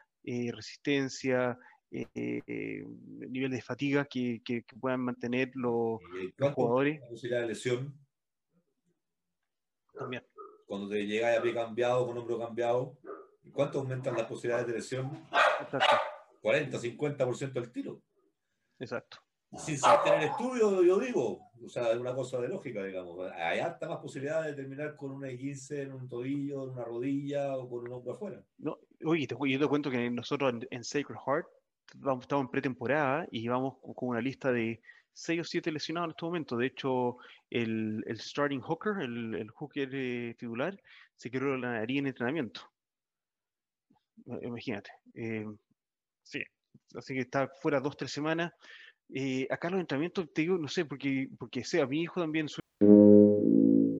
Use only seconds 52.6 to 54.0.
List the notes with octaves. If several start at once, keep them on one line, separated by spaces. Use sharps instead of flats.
G#2
A1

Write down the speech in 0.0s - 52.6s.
eh, resistencia, eh, eh, nivel de fatiga que, que, que puedan mantener los, los jugadores. La posibilidad de lesión. También. Cuando te llegas a pie cambiado, con hombro cambiado, ¿cuánto aumentan las posibilidades de lesión? Exacto. 40, 50% del tiro. Exacto sin tener estudio, yo digo, o sea, es una cosa de lógica, digamos. Hay harta más posibilidad de terminar con una 15 en un tobillo, en una rodilla o con un hombro afuera. No, oye, te, yo te cuento que nosotros en, en Sacred Heart vamos, estamos en pretemporada y vamos con una lista de 6 o 7 lesionados en este momento. De hecho, el, el starting hooker, el, el hooker eh, titular, se quedó la nariz en entrenamiento. Imagínate. Eh, sí, así que está fuera dos, tres semanas. Eh, acá los entrenamientos, te digo, no sé, porque, porque sea, mi hijo también su